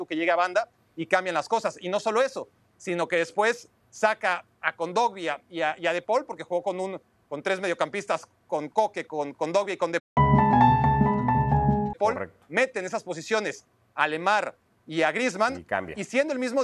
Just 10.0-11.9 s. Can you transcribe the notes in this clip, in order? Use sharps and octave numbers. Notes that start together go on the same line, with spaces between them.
C#2 B5
G#3
A5
B2 G#5
A5
C#2
C#2 A5
G#3
B5
B2
A5
C#2
C#2 G#5
G#3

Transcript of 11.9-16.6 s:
Paul, mete en esas posiciones a Lemar y a Griezmann y, y siendo el mismo